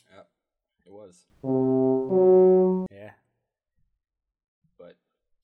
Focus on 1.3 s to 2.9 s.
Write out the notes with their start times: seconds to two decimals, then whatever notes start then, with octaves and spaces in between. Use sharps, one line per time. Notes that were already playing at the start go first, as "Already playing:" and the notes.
1.44 C3
2.10 F#3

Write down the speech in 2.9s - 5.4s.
Yeah. But